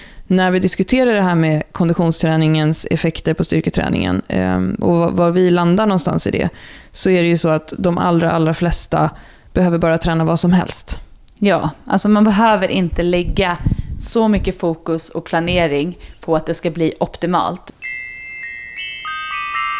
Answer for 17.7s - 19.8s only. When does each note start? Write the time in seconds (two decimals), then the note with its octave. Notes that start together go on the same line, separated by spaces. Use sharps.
17.82 B6 C7 E7
18.43 A#6
18.77 C#7 E7 F#7 G7
19.05 D#6 G6
19.31 D6 B6 C#7 D#7
19.54 D6 E6 A#6 C7 F7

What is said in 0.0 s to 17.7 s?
när vi diskuterar det här med konditionsträningens effekter på styrketräningen ehm, och var vi landar någonstans i det, så är det ju så att de allra, allra flesta behöver bara träna vad som helst. Ja, alltså man behöver inte lägga så mycket fokus och planering på att det ska bli optimalt.